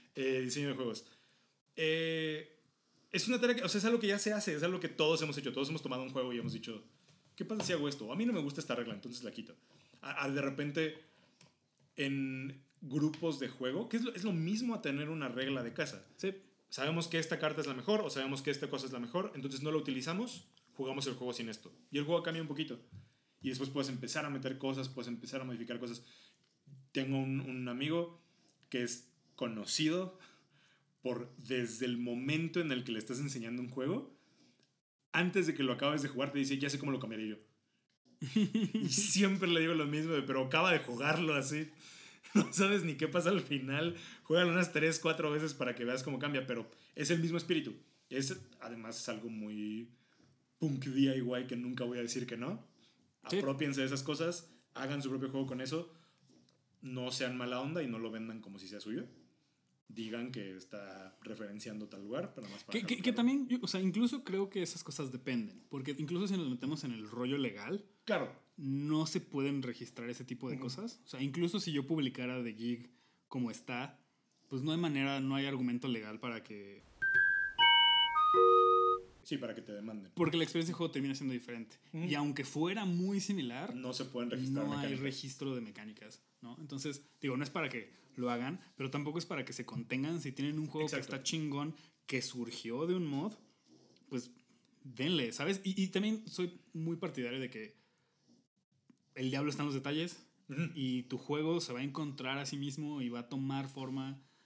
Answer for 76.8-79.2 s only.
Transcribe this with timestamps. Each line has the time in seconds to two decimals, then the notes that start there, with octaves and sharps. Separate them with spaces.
77.02 G6
77.14 G6 G#6
77.59 A#5 G6 C#7 F#7
78.15 D#6
78.34 F#4 A#4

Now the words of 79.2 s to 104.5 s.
sí, para que te demanden. Porque la experiencia de juego termina siendo diferente. Y aunque fuera muy similar, No se pueden registrar no hay registro de mecánicas, ¿no? Entonces, digo, no es para que lo hagan, pero tampoco es para que se contengan. Si tienen un juego Exacto. que está chingón, que surgió de un mod, pues denle, ¿sabes? Y, y también soy muy partidario de que el diablo está en los detalles y tu juego se va a encontrar a sí mismo y va a tomar forma